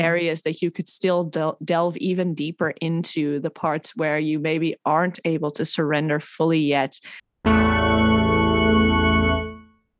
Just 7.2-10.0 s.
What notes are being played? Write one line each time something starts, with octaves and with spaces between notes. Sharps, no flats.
A1 E2 A3 C#6 F#6 C#7